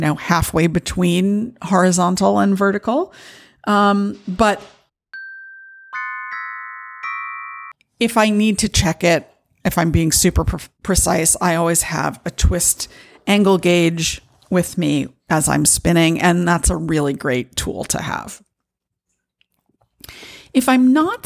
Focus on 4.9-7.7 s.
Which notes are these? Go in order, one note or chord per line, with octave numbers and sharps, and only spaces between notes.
G6
C6 D#6 F#6 A6 C7 C#7
E6 G#6 A#6 B6
C#6 D#6 E6 A#6 B6 D7